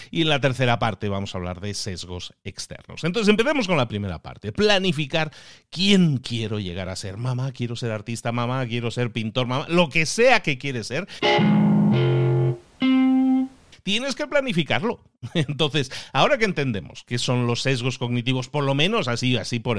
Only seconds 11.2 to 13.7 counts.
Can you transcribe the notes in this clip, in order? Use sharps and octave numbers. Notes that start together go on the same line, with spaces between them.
F4 F#4 G#4 D5 E5 F5
D#3 F3 G#3
C3 F4 A4
C4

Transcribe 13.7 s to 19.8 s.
tienes que planificarlo. Entonces, ahora que entendemos qué son los sesgos cognitivos, por lo menos así, así por